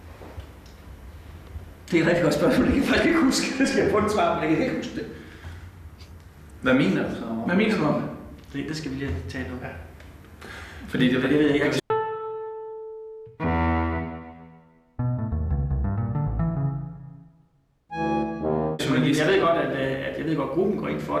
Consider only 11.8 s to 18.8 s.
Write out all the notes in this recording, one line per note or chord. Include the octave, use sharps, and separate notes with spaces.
A4
E2
B2
A2
D#2
C#2
C2
G2
A#2
D3
A1
E3
C#3
D2 E3 G#5
D#2 C3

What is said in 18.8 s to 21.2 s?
Men jeg ved godt, at, øh, at jeg ved godt, at gruppen går ind for